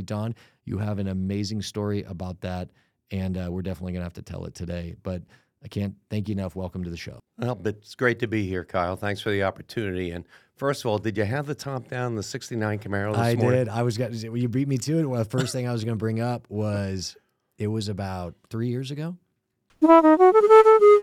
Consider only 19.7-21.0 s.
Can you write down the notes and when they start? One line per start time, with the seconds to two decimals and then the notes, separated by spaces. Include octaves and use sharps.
19.82 D#4
19.87 E4
20.03 D#4
20.18 F#4
20.33 A4
20.42 G#4
20.49 A4
20.65 A4
20.80 G#4